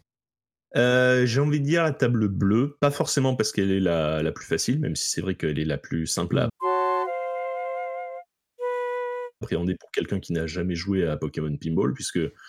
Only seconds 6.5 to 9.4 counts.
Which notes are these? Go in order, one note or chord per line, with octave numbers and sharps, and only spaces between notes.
F#4 C#5 A5 C6
C5 F5
B4